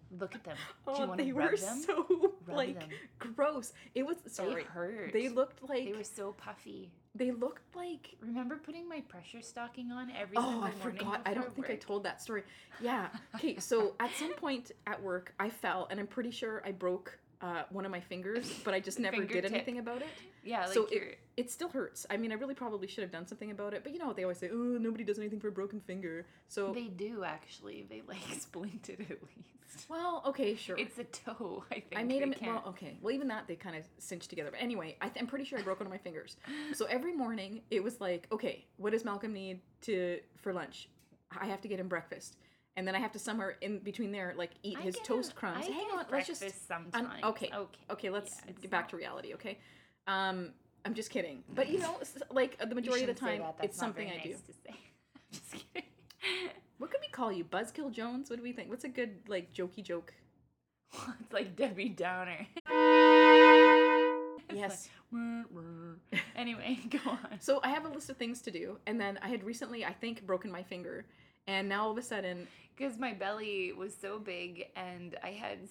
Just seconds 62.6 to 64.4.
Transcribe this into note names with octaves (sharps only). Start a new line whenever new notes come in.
D#4 B4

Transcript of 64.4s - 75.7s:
Yes. like, "Meh, meh." anyway, go on. So I have a list of things to do, and then I had recently, I think, broken my finger, And now all of a sudden, because my belly was so big and I had